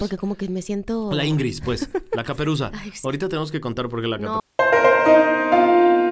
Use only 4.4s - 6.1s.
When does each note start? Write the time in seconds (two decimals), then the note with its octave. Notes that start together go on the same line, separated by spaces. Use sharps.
4.59 C5
4.73 A#4
4.84 C5
5.05 D#4 D#5
5.52 F4 F5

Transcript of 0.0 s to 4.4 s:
porque como que me siento... La Ingrid, pues, la caperuza. Ay, sí. Ahorita tenemos que contar por qué la caperuza.